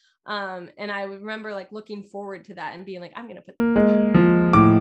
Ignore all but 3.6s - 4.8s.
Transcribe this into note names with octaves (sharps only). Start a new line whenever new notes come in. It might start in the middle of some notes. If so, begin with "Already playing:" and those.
Already playing: A#3
G#3
F3
A2 D6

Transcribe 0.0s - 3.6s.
Um, and I remember like looking forward to that and being like, I'm gonna put